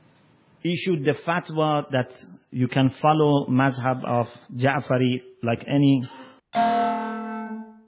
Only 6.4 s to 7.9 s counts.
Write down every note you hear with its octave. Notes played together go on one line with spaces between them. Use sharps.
A3 F5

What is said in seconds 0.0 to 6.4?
issued the fatwa that you can follow mazhab of Ja'fari like any